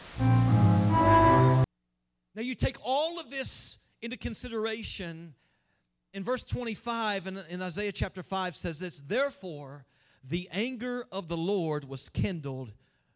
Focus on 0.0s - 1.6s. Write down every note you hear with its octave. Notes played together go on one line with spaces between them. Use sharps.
A#1 C4
G#2 F3
G#1 E4
C3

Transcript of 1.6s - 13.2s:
Now, you take all of this into consideration. In verse 25 in, in Isaiah chapter 5 says this Therefore, the anger of the Lord was kindled